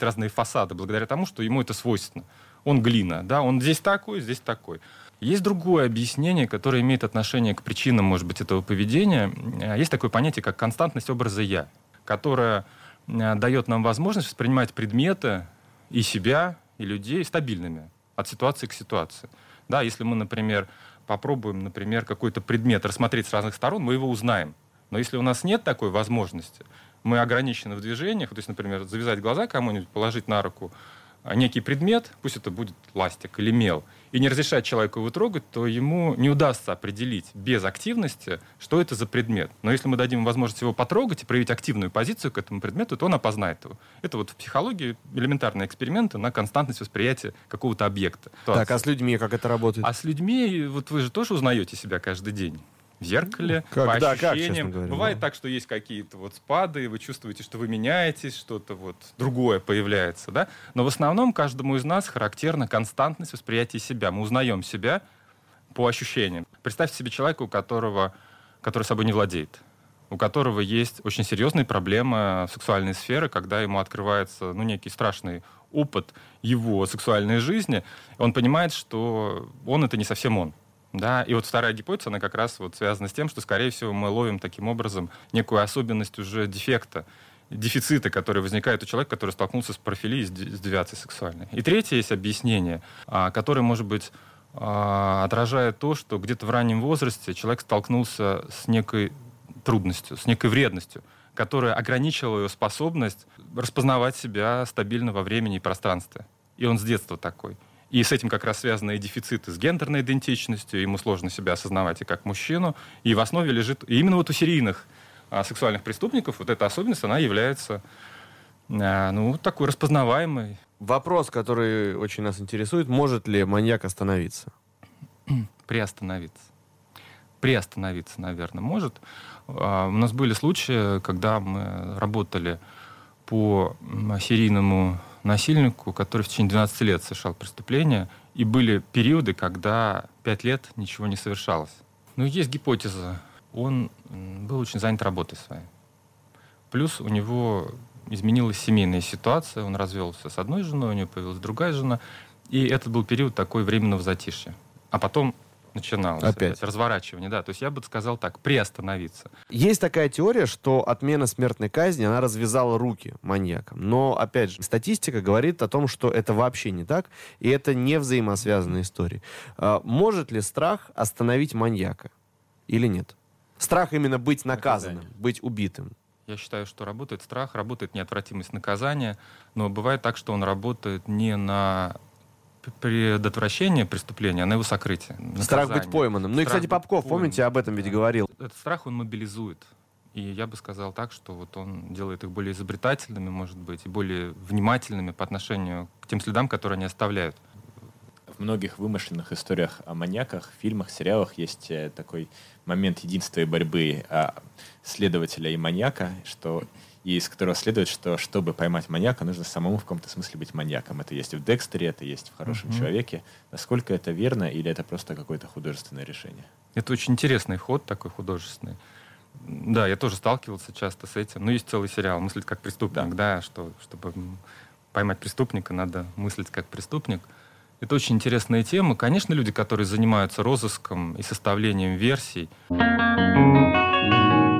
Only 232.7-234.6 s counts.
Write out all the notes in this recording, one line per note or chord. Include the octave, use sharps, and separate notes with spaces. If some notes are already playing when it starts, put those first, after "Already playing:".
Already playing: F2
A#3
A#3
F#2 A#3
F2 C#3
F2 D#4
F#4
C#5
G#2
A#2 F#4
G#2
D#3 C#4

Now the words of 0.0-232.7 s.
разные фасады, благодаря тому, что ему это свойственно. Он глина, да, он здесь такой, здесь такой. Есть другое объяснение, которое имеет отношение к причинам, может быть, этого поведения. Есть такое понятие, как константность образа «я», которое э, дает нам возможность воспринимать предметы и себя, и людей стабильными от ситуации к ситуации. Да, если мы, например, попробуем, например, какой-то предмет рассмотреть с разных сторон, мы его узнаем. Но если у нас нет такой возможности, мы ограничены в движениях, то есть, например, завязать глаза кому-нибудь, положить на руку а, некий предмет, пусть это будет ластик или мел, и не разрешать человеку его трогать, то ему не удастся определить без активности, что это за предмет. Но если мы дадим ему возможность его потрогать и проявить активную позицию к этому предмету, то он опознает его. Это вот в психологии элементарные эксперименты на константность восприятия какого-то объекта. Так, а с людьми как это работает? А с людьми, вот вы же тоже узнаете себя каждый день в зеркале, Как- по да, как, ощущениям. говоря, Бывает да. так, что есть какие-то вот спады, и вы чувствуете, что вы меняетесь, что-то вот другое появляется, да? Но в основном каждому из нас характерна константность восприятия себя. Мы узнаем себя по ощущениям. Представьте себе человека, у которого, который собой не владеет у которого есть очень серьезные проблемы сексуальной сферы, когда ему открывается ну, некий страшный опыт его сексуальной жизни, он понимает, что он это не совсем он. Да, и вот вторая гипотеза, она как раз вот связана с тем, что, скорее всего, мы ловим таким образом некую особенность уже дефекта, дефицита, который возникает у человека, который столкнулся с профилией, с де- с девиацией сексуальной. И третье есть объяснение, а, которое, может быть, а, отражает то, что где-то в раннем возрасте человек столкнулся с некой трудностью, с некой вредностью, которая ограничила его способность распознавать себя стабильно во времени и пространстве. И он с детства такой. И с этим как раз связаны и дефициты с гендерной идентичностью, ему сложно себя осознавать и как мужчину. И в основе лежит... И именно вот у серийных а, сексуальных преступников вот эта особенность, она является а, ну, такой распознаваемой. Вопрос, который очень нас интересует, может ли маньяк остановиться? приостановиться. Приостановиться, наверное, может. А, У нас были случаи, когда мы работали по серийному насильнику, который в течение 12 лет совершал преступления, и были периоды, когда 5 лет ничего не совершалось. Но есть гипотеза. Он был очень занят работой своей. Плюс у него изменилась семейная ситуация, он развелся с одной женой, у него появилась другая жена, и это был период такой временного затишья. А потом начиналось Опять. опять разворачивание, да. То есть я бы сказал так, приостановиться. Есть такая теория, что отмена смертной казни, она развязала руки маньякам. Но, опять же, статистика говорит о том, что это вообще не так, и это не взаимосвязанные истории. А, Может ли страх остановить маньяка или нет? Страх именно быть наказанным, быть убитым. Я считаю, что работает страх, работает неотвратимость наказания, но бывает так, что он работает не на предотвращение преступления, а на его сокрытие. Страх наказание. быть пойманным. Ну и, Страх кстати, Попков, пойманным. помните, об этом ведь говорил. Этот страх он мобилизует. И я бы сказал так, что вот он делает их более изобретательными, может быть, и более внимательными по отношению к тем следам, которые они оставляют. многих вымышленных историях о маньяках, фильмах, сериалах есть э, такой момент единства и борьбы а, следователя и маньяка, что и из которого следует, что чтобы поймать маньяка, нужно самому в каком-то смысле быть маньяком. Это есть в Декстере, это есть в хорошем mm-hmm. человеке. Насколько это верно или это просто какое-то художественное решение? Это очень интересный ход такой художественный. Да, я тоже сталкивался часто с этим. Ну, есть целый сериал «Мыслить как преступник», да, да что чтобы поймать преступника, надо мыслить как преступник. Это очень интересная тема. Конечно, люди, которые занимаются розыском и составлением версий,